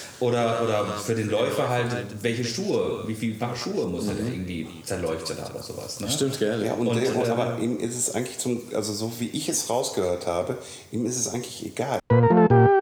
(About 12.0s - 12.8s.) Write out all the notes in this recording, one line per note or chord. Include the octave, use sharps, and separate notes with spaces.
A#2 B4
A#4
F3 A3
A4
A#2 G4